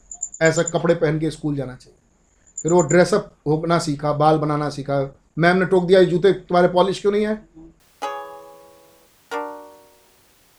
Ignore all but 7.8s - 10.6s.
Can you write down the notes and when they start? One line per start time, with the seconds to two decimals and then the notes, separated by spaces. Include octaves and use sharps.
8.02 E3 G#4 C#5
9.31 D4 F#4 A#4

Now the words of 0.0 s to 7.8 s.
ऐसा कपड़े पहन के स्कूल जाना चाहिए। फिर वो ड्रेसअप होना सीखा, बाल बनाना सीखा मैम ने टोक दिया, ये जूते तुम्हारे पॉलिश क्यों नहीं है